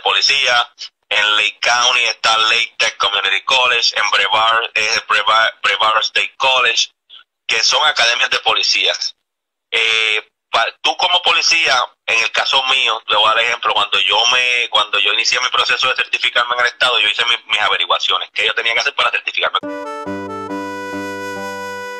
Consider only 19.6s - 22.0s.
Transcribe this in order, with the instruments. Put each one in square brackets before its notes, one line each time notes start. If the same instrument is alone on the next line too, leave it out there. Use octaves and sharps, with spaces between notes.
[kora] D4 [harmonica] B4
[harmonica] A4
[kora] G2 [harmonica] B4
[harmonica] A4
[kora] G2 [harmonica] B4
[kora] G2
G3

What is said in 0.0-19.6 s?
policía. En Lake County está Lake Tech Community College. En Brevard es el Brevard, State College, que son academias de policías. Eh, tú como policía, en el caso mío, le voy a dar ejemplo, cuando yo me, cuando yo inicié mi proceso de certificarme en el estado, yo hice mis, averiguaciones, que yo tenía que hacer para certificarme